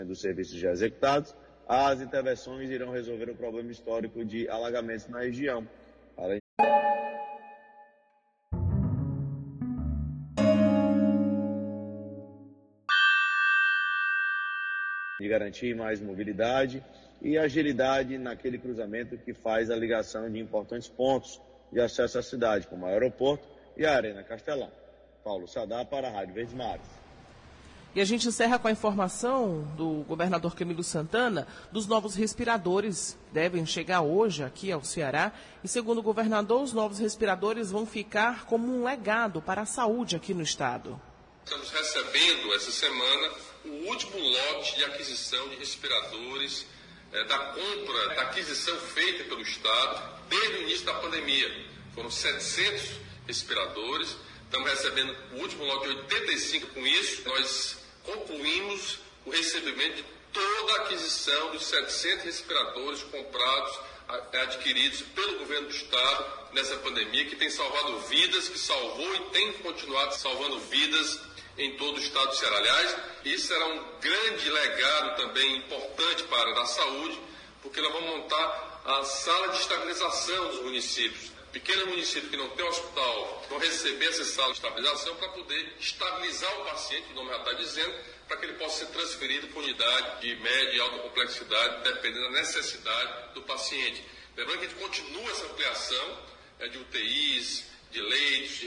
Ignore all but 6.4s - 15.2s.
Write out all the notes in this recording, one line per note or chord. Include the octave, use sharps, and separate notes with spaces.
D5 G#5
B1 F#2 B2 F3
D2 C3 D#3 G3
F1 G#2 D#3 B3
C#3
B3
D2
G#2 G#3 C#4 D4 C#5 D#5
D6 F#6 G6 A6 A#6 G7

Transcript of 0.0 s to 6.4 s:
dos serviços já executados, as intervenções irão resolver o problema histórico de alagamentos na região, além